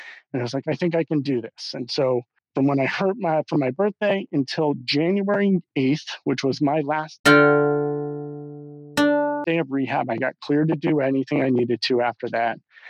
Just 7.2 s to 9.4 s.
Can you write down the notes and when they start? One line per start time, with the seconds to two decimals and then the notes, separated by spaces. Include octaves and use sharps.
7.25 D3 F4 F#5 G5
8.97 D4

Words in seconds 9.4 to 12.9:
day of rehab, I got cleared to do anything I needed to after that.